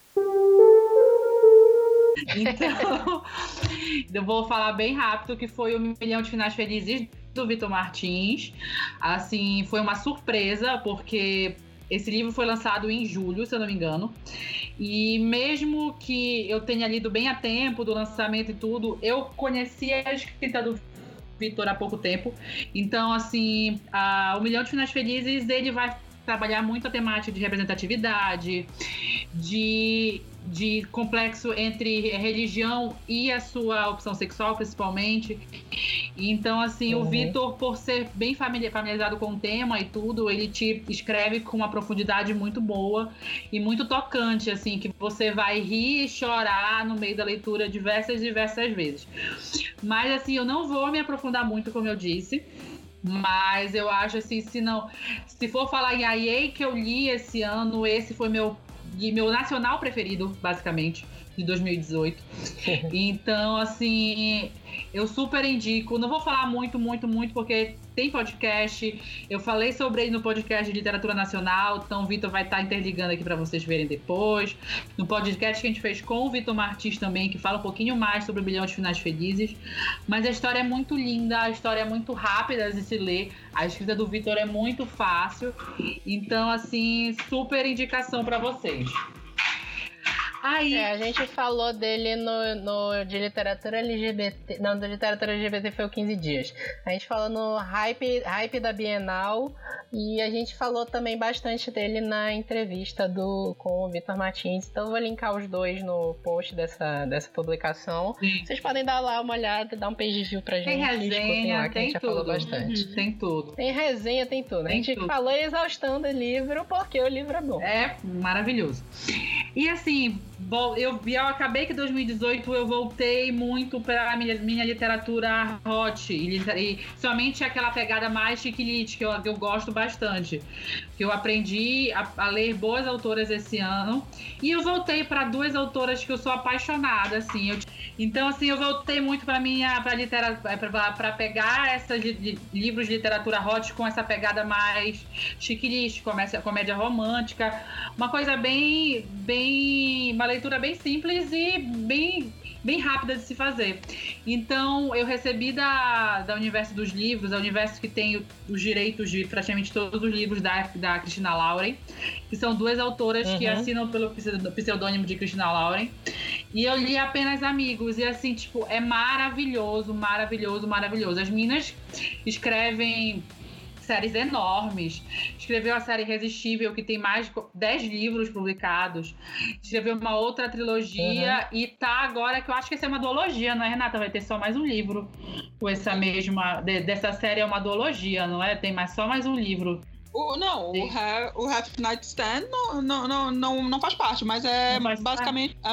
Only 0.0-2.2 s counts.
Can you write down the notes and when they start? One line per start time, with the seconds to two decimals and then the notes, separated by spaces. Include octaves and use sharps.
0.16 G4
0.59 A4
0.96 C5
1.01 A#4
1.22 A#4
1.43 A4
1.65 A#4